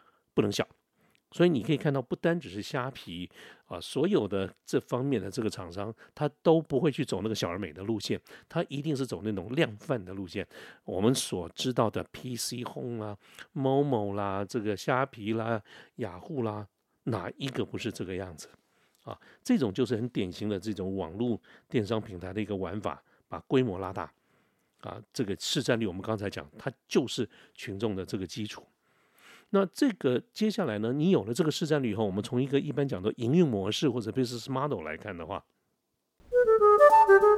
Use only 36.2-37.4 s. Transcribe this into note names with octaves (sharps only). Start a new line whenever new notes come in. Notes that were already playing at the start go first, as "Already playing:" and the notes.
B4
A4
G#4
D5
A5
G4
G#4